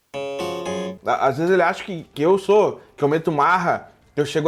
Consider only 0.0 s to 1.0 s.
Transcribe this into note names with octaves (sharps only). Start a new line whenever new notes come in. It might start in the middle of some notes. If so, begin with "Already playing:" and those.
C#3
F3 F#4
F#2 G#4